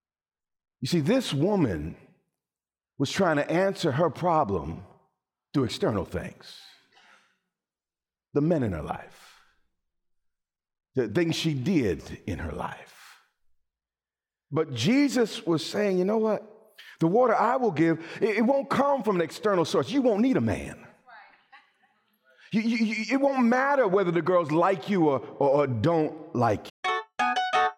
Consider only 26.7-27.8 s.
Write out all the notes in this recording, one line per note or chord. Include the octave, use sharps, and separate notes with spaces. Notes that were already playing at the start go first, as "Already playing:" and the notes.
F#4 A4
B3 G#5
F#5
D#4 F#4 A4 F#5